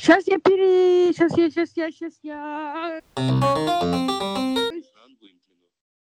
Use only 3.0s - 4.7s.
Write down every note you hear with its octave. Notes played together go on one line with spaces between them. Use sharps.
C3
C2
C#4
D#3
F4
F2
C4
G4
G3
C4
A#4